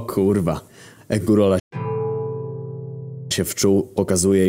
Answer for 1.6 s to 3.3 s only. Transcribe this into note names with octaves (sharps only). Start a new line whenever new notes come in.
A2 C3 E3 G#3 B3 G4